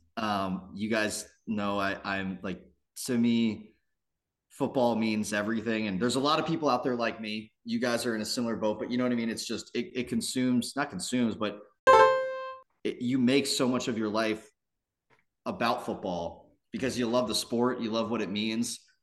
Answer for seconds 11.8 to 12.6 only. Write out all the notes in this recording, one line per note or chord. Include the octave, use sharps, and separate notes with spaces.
C5
A4
C5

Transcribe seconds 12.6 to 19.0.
it, you make so much of your life about football because you love the sport, you love what it means.